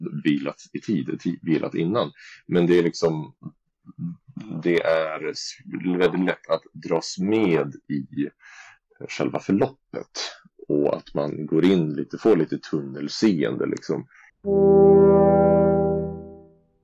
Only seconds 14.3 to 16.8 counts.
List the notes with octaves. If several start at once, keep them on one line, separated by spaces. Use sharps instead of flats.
E2 G3